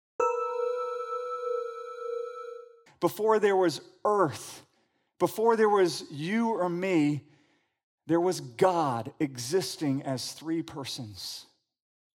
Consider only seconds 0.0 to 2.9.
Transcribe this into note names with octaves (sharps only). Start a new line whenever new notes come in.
A#4 B4 E6